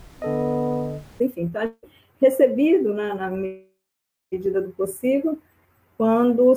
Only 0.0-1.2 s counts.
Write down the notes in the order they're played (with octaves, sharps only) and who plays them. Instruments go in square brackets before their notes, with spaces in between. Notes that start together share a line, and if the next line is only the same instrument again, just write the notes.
[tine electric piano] D3 A4 D#5 [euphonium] B3